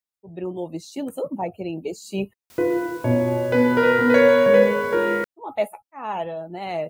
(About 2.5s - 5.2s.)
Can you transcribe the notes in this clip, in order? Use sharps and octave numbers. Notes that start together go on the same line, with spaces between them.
F4 B4
B2 C#5
B3 B4
A#4
B4
B3
B4
C#5
G#3 C#5
B4
C#5
F4 A#4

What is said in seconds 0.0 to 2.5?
descobrir um novo estilo, você não vai querer investir